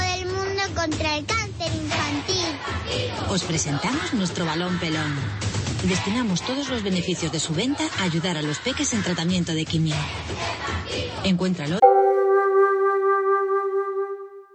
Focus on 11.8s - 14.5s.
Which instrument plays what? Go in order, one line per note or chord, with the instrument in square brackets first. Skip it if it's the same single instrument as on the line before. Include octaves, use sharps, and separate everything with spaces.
[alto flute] G4 [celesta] B4 C5 G5